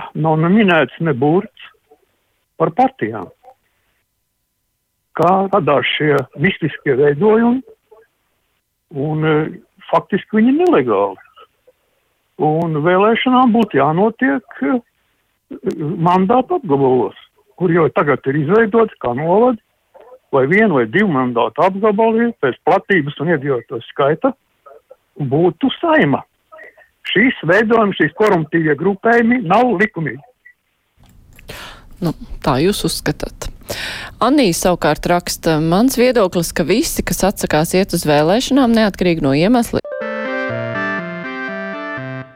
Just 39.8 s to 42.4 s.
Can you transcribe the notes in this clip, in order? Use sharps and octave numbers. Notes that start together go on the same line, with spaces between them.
D5
C5
A3 A#4
C5
C4 G4
D5
A#2 E5
G3 D4 A4
F3
C4 G4
G3 E5
D4 A4
C3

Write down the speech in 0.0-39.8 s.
nav neminēts ne burts par partijām. Kā radās šie mistiskie veidojumi, un e, faktiski viņi nelegāli. Un vēlēšanām būtu jānotiek e, mandātu apgabalos, kur jau tagad ir izveidots kā novadi, vai vienu vai divu mandātu apgabali pēc platības un iedzīvotāju skaita būtu saima šīs veidojumi, šīs koruptīvie grupējumi nav likumīgi. Nu, tā jūs uzskatāt. Anija savukārt raksta, mans viedoklis, ka visi, kas atsakās iet uz vēlēšanām, neatkarīgi no iemesla,